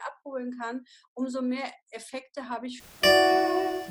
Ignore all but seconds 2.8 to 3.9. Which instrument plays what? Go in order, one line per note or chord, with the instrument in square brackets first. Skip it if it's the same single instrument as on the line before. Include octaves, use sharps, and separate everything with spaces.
[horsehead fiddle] E4 F#4 [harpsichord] D5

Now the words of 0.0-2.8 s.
abholen kann, umso mehr Effekte habe ich